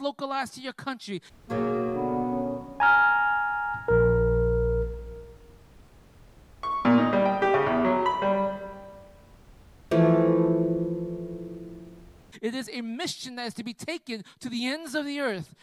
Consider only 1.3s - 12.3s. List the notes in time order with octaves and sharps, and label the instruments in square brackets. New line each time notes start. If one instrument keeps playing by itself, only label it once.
[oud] B2 D#3 F#3 [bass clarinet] A#3 [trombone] G#4
[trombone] D3 [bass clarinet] B3
[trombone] C#4
[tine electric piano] G#5 A#5 F6
A#1 A#4
[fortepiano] C#6
A#2
D#4
G3
G5
G4
C#3
E2
F#3
B5
G3
[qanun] E3 F3 A3